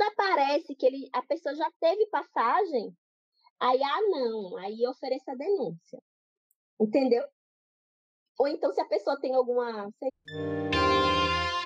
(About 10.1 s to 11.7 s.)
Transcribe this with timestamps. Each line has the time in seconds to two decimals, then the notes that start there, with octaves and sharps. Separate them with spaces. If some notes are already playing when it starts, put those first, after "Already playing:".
10.28 G2 D#3 A6
10.73 E2 F4 G4 C5 D7